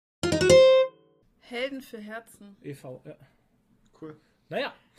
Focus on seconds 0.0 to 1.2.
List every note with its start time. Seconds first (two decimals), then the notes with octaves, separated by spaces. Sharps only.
0.23 F4
0.32 D#4
0.41 F#4
0.49 C5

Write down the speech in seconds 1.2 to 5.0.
Helden für Herzen. e.V. Ja. Cool. Naja,